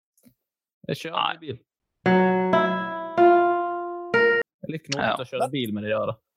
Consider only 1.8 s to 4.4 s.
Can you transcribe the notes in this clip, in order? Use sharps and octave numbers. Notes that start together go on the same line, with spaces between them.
F#3
E4
F4
A#4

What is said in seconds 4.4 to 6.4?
Jeg liker noe ja. å kjøre bil med de der. det.